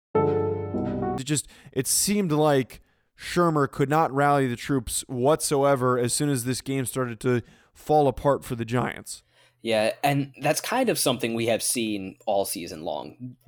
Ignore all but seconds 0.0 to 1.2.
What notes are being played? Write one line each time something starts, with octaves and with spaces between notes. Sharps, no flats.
G2 D3 F3 G#3 A4
C2 B2 G3
F#4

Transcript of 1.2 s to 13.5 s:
It just it seemed like Shurmur could not rally the troops whatsoever as soon as this game started to fall apart for the Giants. Yeah, and that's kind of something we have seen all season long.